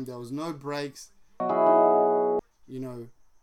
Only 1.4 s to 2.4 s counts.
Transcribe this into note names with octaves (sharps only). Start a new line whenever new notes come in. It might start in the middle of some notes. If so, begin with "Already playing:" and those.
Already playing: B2 F#3 F#4
E4 G#4
D#4 F#4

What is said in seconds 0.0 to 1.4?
There was no breaks